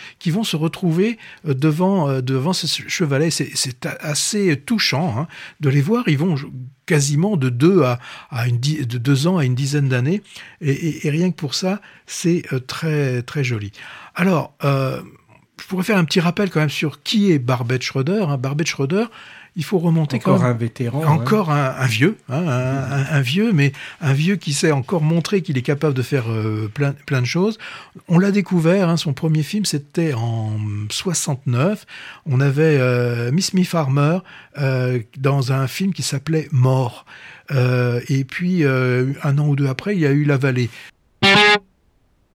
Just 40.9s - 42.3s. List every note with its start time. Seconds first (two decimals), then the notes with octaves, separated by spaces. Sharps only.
41.23 G3
41.35 G#3